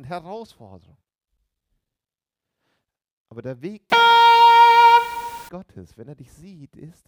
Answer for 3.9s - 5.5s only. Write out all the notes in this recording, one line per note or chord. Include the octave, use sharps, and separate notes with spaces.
A#4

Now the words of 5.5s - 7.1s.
Gottes, wenn er dich sieht, ist,